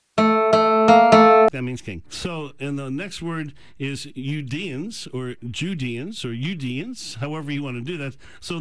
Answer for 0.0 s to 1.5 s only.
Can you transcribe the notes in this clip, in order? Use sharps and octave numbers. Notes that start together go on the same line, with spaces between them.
A3
A3
A#3
A3